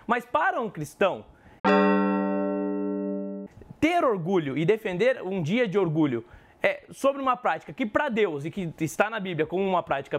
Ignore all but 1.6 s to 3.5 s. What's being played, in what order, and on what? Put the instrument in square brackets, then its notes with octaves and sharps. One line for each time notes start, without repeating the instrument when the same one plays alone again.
[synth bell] G3 D4 G#4 D5